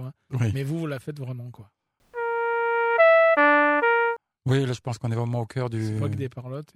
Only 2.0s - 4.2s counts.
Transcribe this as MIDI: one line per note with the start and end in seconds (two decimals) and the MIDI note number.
2.16 2.95 70
2.98 3.36 76
3.37 3.78 62
3.82 4.12 70